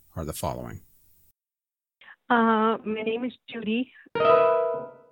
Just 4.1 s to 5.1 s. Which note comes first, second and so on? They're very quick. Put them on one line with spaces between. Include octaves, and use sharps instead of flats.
A#4 D#5 E5 B4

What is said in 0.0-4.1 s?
are the following. Uh, my name is Judy,